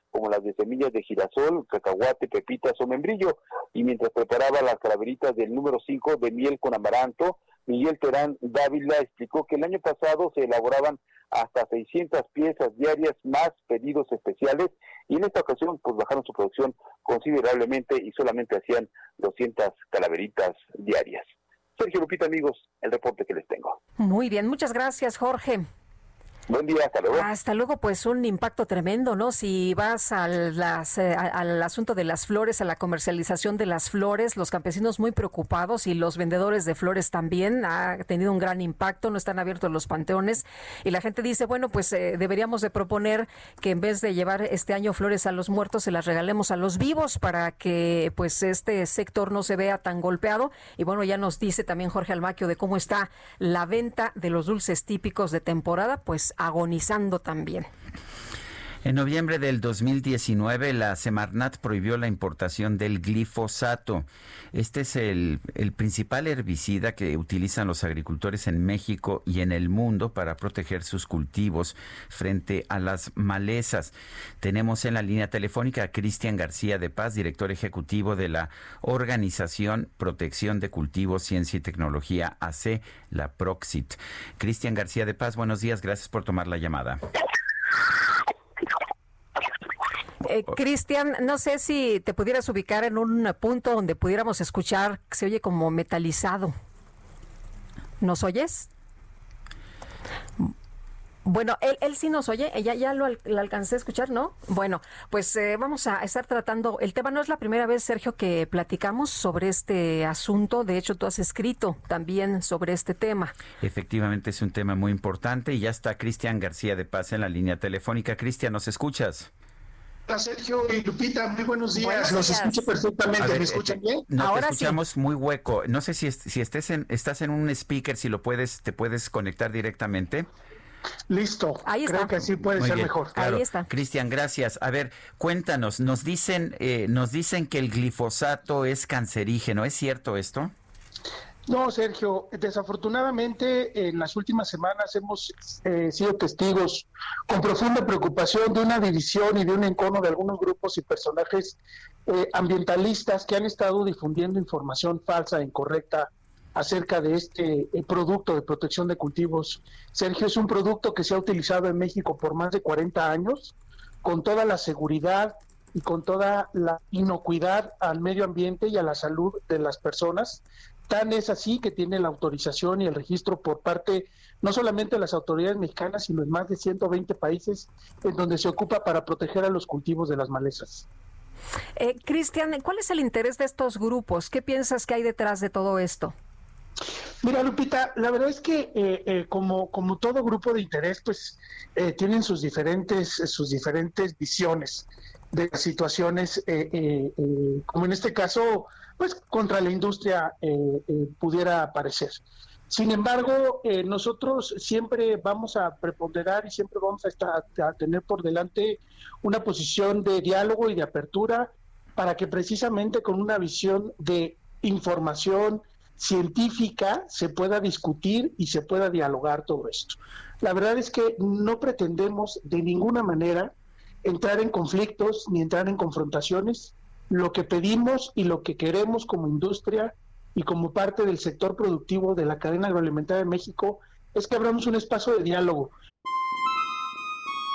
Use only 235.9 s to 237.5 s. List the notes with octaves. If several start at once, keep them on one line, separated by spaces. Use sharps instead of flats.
C6
C6
E6
D#6
D#6
C#6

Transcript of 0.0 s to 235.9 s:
como las de semillas de girasol, cacahuate, pepitas o membrillo. Y mientras preparaba las calaveritas del número 5 de miel con amaranto, Miguel Terán Dávila explicó que el año pasado se elaboraban hasta 600 piezas diarias más pedidos especiales y en esta ocasión pues bajaron su producción considerablemente y solamente hacían 200 calaveritas diarias. Sergio Lupita, amigos, el reporte que les tengo. Muy bien, muchas gracias, Jorge. Buen día, hasta luego. Hasta luego, pues un impacto tremendo, ¿no? Si vas al, eh, al asunto de las flores, a la comercialización de las flores, los campesinos muy preocupados y los vendedores de flores también ha tenido un gran impacto, no están abiertos los panteones y la gente dice, bueno, pues eh, deberíamos de proponer que en vez de llevar este año flores a los muertos, se las regalemos a los vivos para que pues este sector no se vea tan golpeado. Y bueno, ya nos dice también Jorge Almaquio de cómo está la venta de los dulces típicos de temporada, pues agonizando también. En noviembre del 2019, la Semarnat prohibió la importación del glifosato. Este es el, principal herbicida que utilizan los agricultores en México y en el mundo para proteger sus cultivos frente a las malezas. Tenemos en la línea telefónica a Cristian García de Paz, director ejecutivo de la Organización Protección de Cultivos, Ciencia y Tecnología AC, la Proxit. Cristian García de Paz, buenos días, gracias por tomar la llamada. Eh, Cristian, no sé si te pudieras ubicar en un punto donde pudiéramos escuchar que se oye como metalizado. ¿Nos oyes? Bueno, él, él sí nos oye, ella ya lo, alcancé a escuchar, ¿no? Bueno, pues eh, vamos a estar tratando, el tema no es la primera vez, Sergio, que platicamos sobre este asunto, de hecho tú has escrito también sobre este tema. Efectivamente es un tema muy importante y ya está Cristian García de Paz en la línea telefónica. Cristian, ¿nos escuchas? Hola Sergio y Lupita, muy buenos días. Los escucho perfectamente. ¿Me escuchan bien? No, Ahora te escuchamos muy hueco. No sé si, si estés en, estás en un speaker, si lo puedes, te puedes conectar directamente. Listo. Ahí está. Creo que así puede ser mejor. Ahí está. Cristian, gracias. A ver, cuéntanos. Nos dicen, eh, nos dicen que el glifosato es cancerígeno. ¿Es cierto esto? No, Sergio, desafortunadamente en las últimas semanas hemos eh, sido testigos con profunda preocupación de una división y de un encono de algunos grupos y personajes eh, ambientalistas que han estado difundiendo información falsa e incorrecta acerca de este eh, producto de protección de cultivos. Sergio, es un producto que se ha utilizado en México por más de 40 años, con toda la seguridad y con toda la inocuidad al medio ambiente y a la salud de las personas. Tan es así que tiene la autorización y el registro por parte no solamente de las autoridades mexicanas, sino en más de 120 países en donde se ocupa para proteger a los cultivos de las malezas. Eh, Cristian, ¿cuál es el interés de estos grupos? ¿Qué piensas que hay detrás de todo esto? Mira, Lupita, la verdad es que eh, eh, como, como todo grupo de interés, pues eh, tienen sus diferentes, sus diferentes visiones de situaciones, como en este caso, pues contra la industria pudiera aparecer. Sin embargo, nosotros siempre vamos a preponderar y siempre vamos a, estar, a tener por delante una posición de diálogo y de apertura para que precisamente con una visión de información, científica se pueda discutir y se pueda dialogar todo esto. La verdad es que no pretendemos de ninguna manera entrar en conflictos ni entrar en confrontaciones. Lo que pedimos y lo que queremos como industria y como parte del sector productivo de la cadena agroalimentaria de México es que abramos un espacio de diálogo